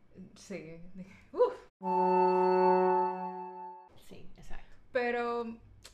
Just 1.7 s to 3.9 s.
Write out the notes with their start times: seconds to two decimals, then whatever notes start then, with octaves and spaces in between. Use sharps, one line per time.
1.84 F#3 A5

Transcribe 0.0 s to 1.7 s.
Sí. Uf.